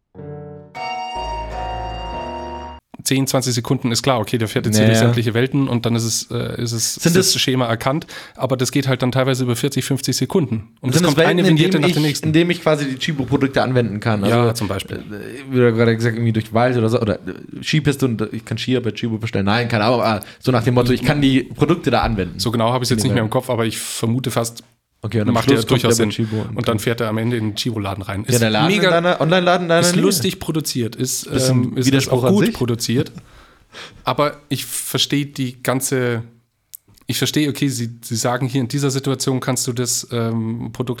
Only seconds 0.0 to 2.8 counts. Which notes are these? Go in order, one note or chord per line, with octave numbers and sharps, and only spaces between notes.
F#2 D3
A#3 B3 E4 E5 A#5 C#7
A1 F#4 D#5 E5
A#2 F3 F#3 A#5
D2 B3 D#5 E5